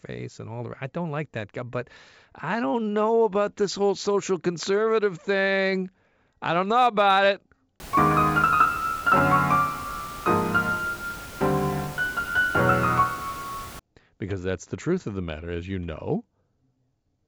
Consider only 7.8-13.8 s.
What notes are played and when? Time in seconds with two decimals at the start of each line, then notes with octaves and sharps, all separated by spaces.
7.93 C#6
7.97 D#2 D#3 G#3 B3 D6
8.11 D6
8.17 D#6
8.36 F6
8.44 E6
8.53 D#6
8.60 E6
9.06 F6
9.12 F#2 D3 F#3 B3 E6
9.31 C#6
9.50 D6
10.26 G#2 F3 A#3 D#6
10.55 F6
11.41 D#2 D3 G3 C4
11.98 F#6
12.17 F6
12.35 F#6
12.55 E2 B2 F#3 F6
12.69 E6
12.83 D#6
12.98 C#6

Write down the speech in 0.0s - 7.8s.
face and all the, I don't like that guy, but I don't know about this whole social conservative thing. I don't know about it.